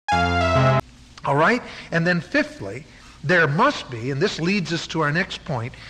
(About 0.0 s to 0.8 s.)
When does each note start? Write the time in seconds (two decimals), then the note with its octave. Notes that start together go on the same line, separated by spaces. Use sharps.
0.08 G#5
0.12 F2 F5
0.41 E5
0.55 C3 G#3